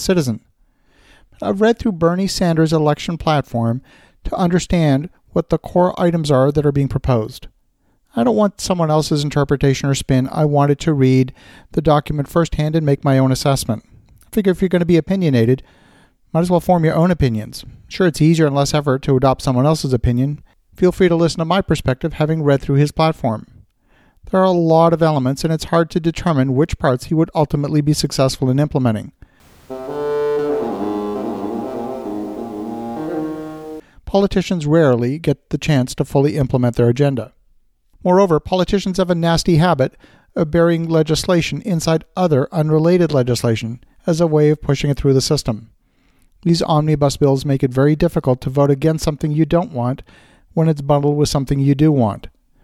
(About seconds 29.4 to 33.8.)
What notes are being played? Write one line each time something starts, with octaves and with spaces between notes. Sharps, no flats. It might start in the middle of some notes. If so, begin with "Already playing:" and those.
C3
D3
D3
C3
A#2
G2
G#2
C3
A#2
G2
G#2
A#2
C3
A#2
C3
G#2
C3
A#2
G#2
A#2
D#3
F3
D#3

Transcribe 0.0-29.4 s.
citizen. I've read through Bernie Sanders' election platform to understand what the core items are that are being proposed. I don't want someone else's interpretation or spin. I wanted to read the document firsthand and make my own assessment. I figure if you're going to be opinionated, might as well form your own opinions. Sure, it's easier and less effort to adopt someone else's opinion. Feel free to listen to my perspective having read through his platform. There are a lot of elements, and it's hard to determine which parts he would ultimately be successful in implementing